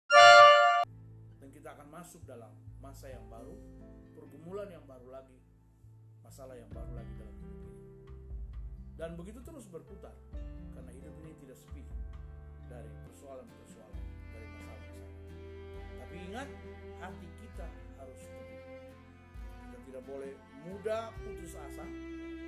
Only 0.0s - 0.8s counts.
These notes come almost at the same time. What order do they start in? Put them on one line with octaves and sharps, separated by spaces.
F6 D5 F5 F#6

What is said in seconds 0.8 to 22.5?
dan kita akan masuk dalam masa yang baru pergumulan yang baru lagi masalah yang baru lagi dalam hidup ini dan begitu terus berputar karena hidup ini tidak sepi dari persoalan-persoalan, dari masalah-masalah. Tapi ingat, hati kita harus teguh. Kita tidak boleh mudah putus asa,